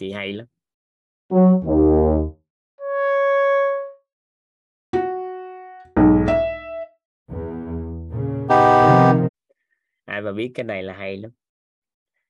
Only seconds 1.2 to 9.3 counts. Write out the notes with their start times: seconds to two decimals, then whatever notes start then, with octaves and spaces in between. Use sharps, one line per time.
1.32 F#3
1.65 D#2
2.81 C#5
4.93 F#4
5.97 B1 G#2
6.28 E5
7.30 E2
8.11 A#2 C#3
8.49 B3 D#4 G4
8.82 C3 D#3 F3